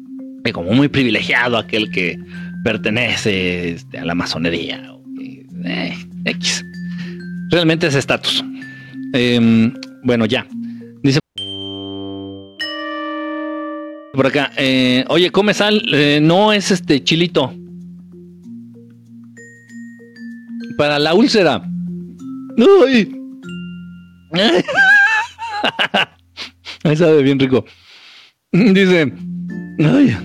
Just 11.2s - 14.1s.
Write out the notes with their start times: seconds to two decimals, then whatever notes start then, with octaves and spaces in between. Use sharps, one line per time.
11.38 G2 G7
12.60 D#4 D5 A#6 F#7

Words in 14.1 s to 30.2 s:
por acá, eh, oye, come sal, eh, no es este chilito. Para la úlcera. ¡Uy! Ahí sabe bien rico. Dice,